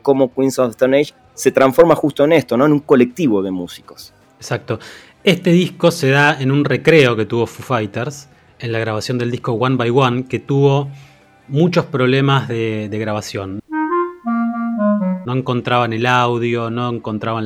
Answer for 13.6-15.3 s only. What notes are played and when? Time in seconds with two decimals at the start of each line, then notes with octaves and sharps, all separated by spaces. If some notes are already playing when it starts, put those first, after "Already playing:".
13.71 D#4
13.89 F4
14.26 A#3
14.51 A#3
14.75 G#3
14.99 F#3